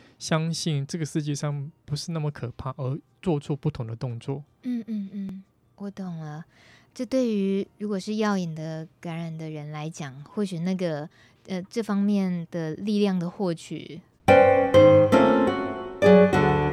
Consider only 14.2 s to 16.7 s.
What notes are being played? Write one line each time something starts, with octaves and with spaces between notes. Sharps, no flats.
C#4 B4 C5 D5 G5
G#2 D#3 C5
A3 A#3 C4 C#4 F4
F#4
F#3 G#4 D5
D2 D3 F#4